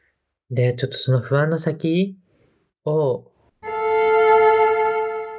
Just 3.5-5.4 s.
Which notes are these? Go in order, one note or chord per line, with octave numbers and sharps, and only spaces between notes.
A4 F5